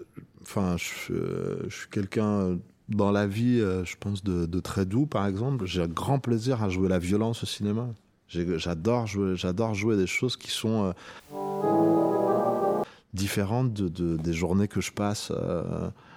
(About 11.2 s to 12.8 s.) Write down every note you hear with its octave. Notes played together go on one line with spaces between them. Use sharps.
D3 G3
A2 E3 G#3 G#4
B2 G3 G#4
G#4
A#2 F3 G#3 G4
G4
D3 F3 G#3 G4